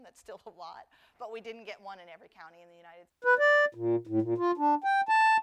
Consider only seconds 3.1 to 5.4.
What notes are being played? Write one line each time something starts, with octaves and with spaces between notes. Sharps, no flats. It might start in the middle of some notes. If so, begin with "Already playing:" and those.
B4
D5
A#2
A2
A#2
F4
D4
G5
A5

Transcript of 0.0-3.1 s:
That's still a lot, but we didn't get one in every county in the United